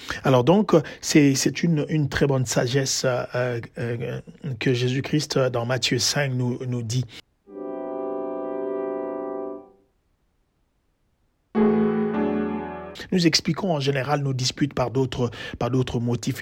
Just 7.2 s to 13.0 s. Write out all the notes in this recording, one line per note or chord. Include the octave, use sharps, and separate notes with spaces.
G2 C3 F#3 B3 G4
A2 E3 A3 F#4 G#4
E2 F#3 D4